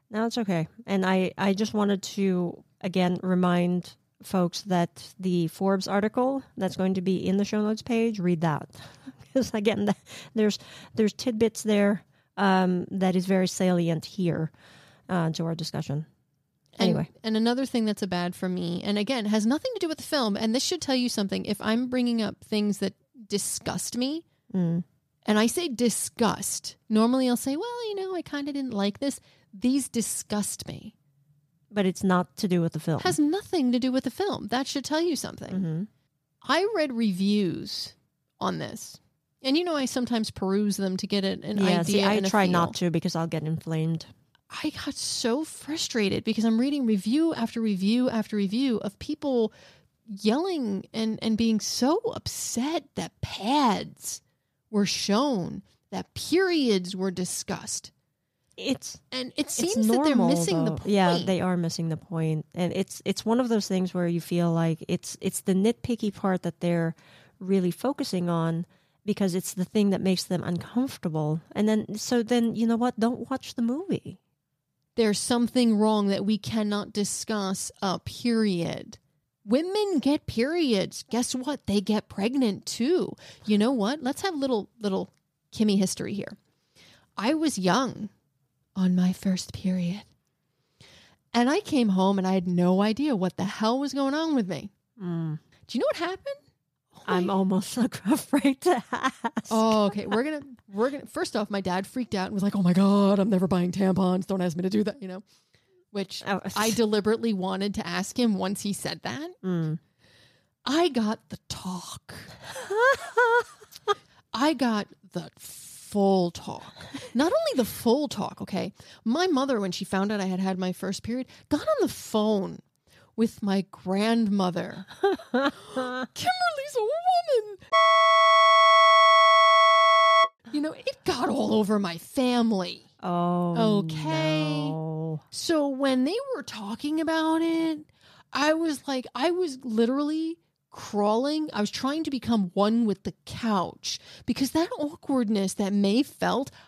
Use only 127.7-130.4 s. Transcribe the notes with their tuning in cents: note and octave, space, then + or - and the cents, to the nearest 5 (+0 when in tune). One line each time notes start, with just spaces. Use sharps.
E5 +0 C#6 +0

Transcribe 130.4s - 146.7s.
You know, it got all over my family. Oh, Okay. no. So when they were talking about it, I was like, I was literally crawling. I was trying to become one with the couch because that awkwardness that Mei felt,